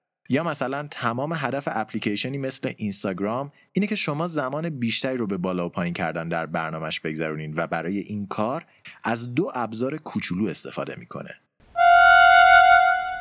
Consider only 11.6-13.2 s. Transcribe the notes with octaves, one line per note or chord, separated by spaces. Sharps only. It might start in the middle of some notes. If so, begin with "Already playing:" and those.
F5 F#5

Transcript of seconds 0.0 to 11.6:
یا مثلا تمام هدف اپلیکیشنی مثل اینستاگرام اینه که شما زمان بیشتری رو به بالا و پایین کردن در برنامهش بگذرونین و برای این کار از دو ابزار کوچولو استفاده می‌کنه.